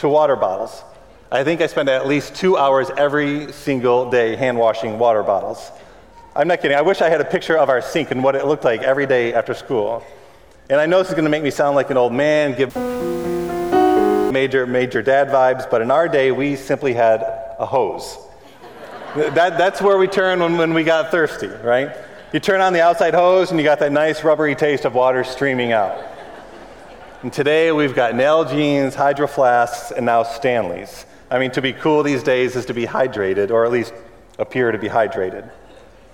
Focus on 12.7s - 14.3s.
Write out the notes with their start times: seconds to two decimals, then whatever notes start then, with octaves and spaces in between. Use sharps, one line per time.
12.75 B3
13.00 F3
13.24 F3
13.49 F4
13.72 D#4 F#4
13.96 G#3